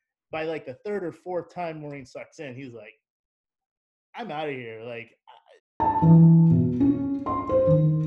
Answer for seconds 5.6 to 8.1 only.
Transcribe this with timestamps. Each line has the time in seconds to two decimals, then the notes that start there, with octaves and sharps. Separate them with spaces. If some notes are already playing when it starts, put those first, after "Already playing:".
5.80 A5
6.02 E3
6.50 B2
6.80 C#4
7.26 C6
7.49 C5
7.67 D#3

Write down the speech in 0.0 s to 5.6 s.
by like the third or fourth time Maureen sucks in, he's like, "I'm out of here." Like